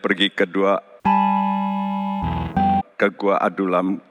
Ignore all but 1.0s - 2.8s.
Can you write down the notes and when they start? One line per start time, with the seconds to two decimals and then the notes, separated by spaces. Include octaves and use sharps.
1.05 G3 G#5 A5 B5
2.23 B1 E2
2.57 F2 G3 B3 G5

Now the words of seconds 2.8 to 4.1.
ke Gua Adulam,